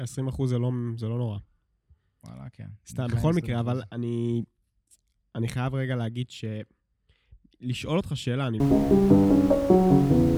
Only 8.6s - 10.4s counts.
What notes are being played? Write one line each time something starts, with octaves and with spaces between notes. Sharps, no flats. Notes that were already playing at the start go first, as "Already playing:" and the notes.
Already playing: C#3
C#2
G3
G2
C#4
C#5
F#3
C#3
E2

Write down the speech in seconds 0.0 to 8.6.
20 אחוז זה לא, זה לא נורא. וואלה, כן. סתם, בכל 20%. מקרה, אבל אני, אני חייב רגע להגיד ש... לשאול אותך שאלה, אני